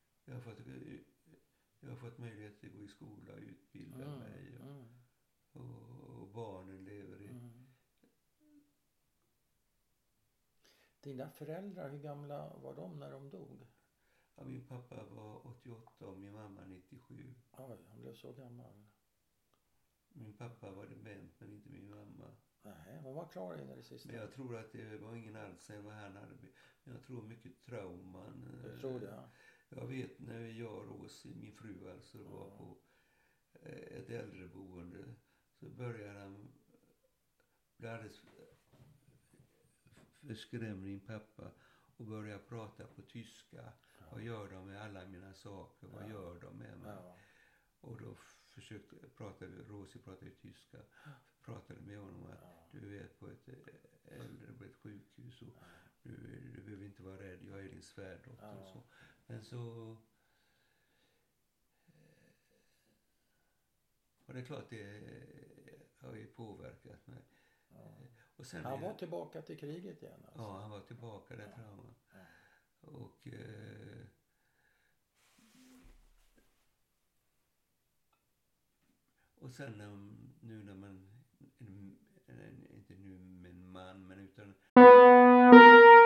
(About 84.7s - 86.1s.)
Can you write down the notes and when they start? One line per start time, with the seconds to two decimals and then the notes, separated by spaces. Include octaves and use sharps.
84.76 B3
85.52 A#4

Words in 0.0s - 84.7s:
Jag, har fått, jag har fått möjlighet att gå i skola och utbilda mm. mig. Och, mm. och, och, barnen lever i... Mm. Dina föräldrar, hur gamla var de när de dog? Ja, min pappa var 88 och min mamma 97. Oj, han blev så gammal. Min pappa var dement men inte min mamma. Nej, hon var klar in i det sista. Men jag tror att det var ingen Alzheimer han hade. Men jag tror mycket trauman. Du tror det? Ja. Jag vet när jag och Rosie, min fru alltså, var ja. på eh, ett äldreboende. Så började han bli alldeles förskrämd, min pappa. Och började prata på tyska. Ja. Vad gör de med alla mina saker? Vad gör de med mig? Och då försökte prata, Rosie pratade tyska pratade med honom att ja. du är på ett äldre på ett sjukhus och du, du behöver inte vara rädd, jag är din svärdotter ja. och så. Men så... Eh, och det är klart det har ju påverkat mig. Ja. Och sen han var tillbaka till kriget igen alltså. Ja, han var tillbaka där ja. trauman. Ja. Och... Eh, och sen när, nu när man en, en, inte nu med en man, men utan